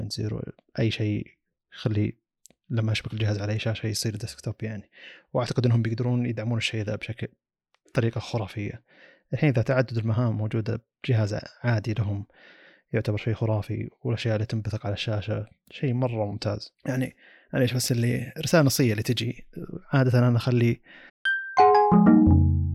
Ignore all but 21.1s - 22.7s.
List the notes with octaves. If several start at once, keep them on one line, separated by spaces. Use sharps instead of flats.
G6
G#4 F#5 C6
G#5
F3 G#3
G3 A#3 D#4
F2 C#3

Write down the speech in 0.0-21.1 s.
3.0 أي شيء يخلي لما أشبك الجهاز على أي شاشة يصير ديسكتوب يعني. وأعتقد إنهم بيقدرون يدعمون الشيء ذا بشكل طريقة خرافية. الحين إذا تعدد المهام موجودة بجهاز عادي لهم يعتبر شيء خرافي والأشياء اللي تنبثق على الشاشة شيء مرة ممتاز. يعني معليش بس اللي رسالة نصية اللي تجي. عادة أنا أخلي